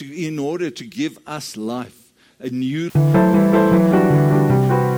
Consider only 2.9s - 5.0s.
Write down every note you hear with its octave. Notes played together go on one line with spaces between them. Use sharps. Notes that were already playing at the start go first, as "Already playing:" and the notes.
D3 E3
F#3 A3 E4 A4 C5
E3 G3
A3 E4 A4 C5
E3 F#3
G3 D4 F#4
D3 E3
G3 D4 F#4
C3 G3
C4 F#4 B4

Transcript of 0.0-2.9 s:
to, in order to give us life a new